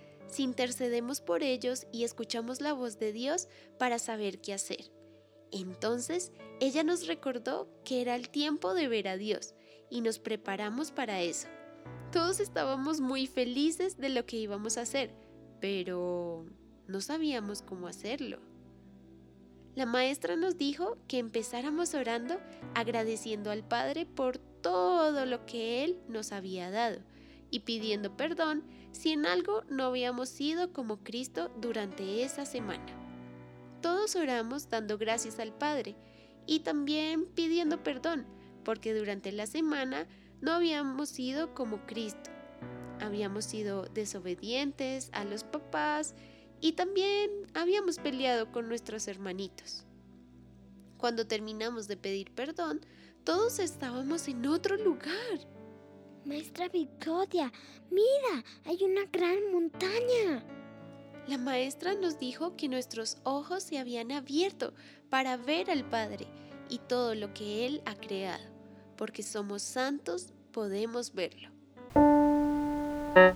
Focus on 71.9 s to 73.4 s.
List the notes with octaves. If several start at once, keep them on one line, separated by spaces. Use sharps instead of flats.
D4
F#3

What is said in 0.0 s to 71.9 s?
si intercedemos por ellos y escuchamos la voz de Dios para saber qué hacer. Entonces ella nos recordó que era el tiempo de ver a Dios y nos preparamos para eso. Todos estábamos muy felices de lo que íbamos a hacer, pero no sabíamos cómo hacerlo. La maestra nos dijo que empezáramos orando agradeciendo al Padre por todo lo que Él nos había dado y pidiendo perdón si en algo no habíamos sido como Cristo durante esa semana. Todos oramos dando gracias al Padre y también pidiendo perdón, porque durante la semana no habíamos sido como Cristo. Habíamos sido desobedientes a los papás y también habíamos peleado con nuestros hermanitos. Cuando terminamos de pedir perdón, todos estábamos en otro lugar. Maestra Victoria, mira, hay una gran montaña. La maestra nos dijo que nuestros ojos se habían abierto para ver al Padre y todo lo que Él ha creado, porque somos santos, podemos verlo.